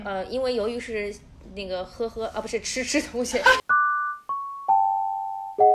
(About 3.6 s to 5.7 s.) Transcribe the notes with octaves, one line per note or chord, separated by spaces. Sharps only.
D6 F#6
C#6
G5 A5
G#4 D#5 F#5